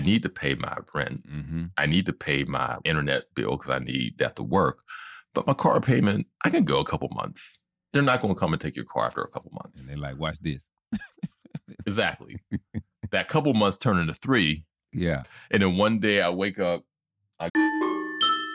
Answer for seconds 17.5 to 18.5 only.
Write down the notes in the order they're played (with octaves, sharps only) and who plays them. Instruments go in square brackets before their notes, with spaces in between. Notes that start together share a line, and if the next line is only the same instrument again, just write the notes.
[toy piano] D#4 [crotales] A6
[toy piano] F#4 G4 D6
[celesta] E6 G7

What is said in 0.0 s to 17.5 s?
need to pay my rent. Mm-hmm. I need to pay my internet bill because I need that to work. But my car payment, I can go a couple months. They're not going to come and take your car after a couple months. And they're like, watch this. Exactly. that couple months turn into three. Yeah. And then one day I wake up, I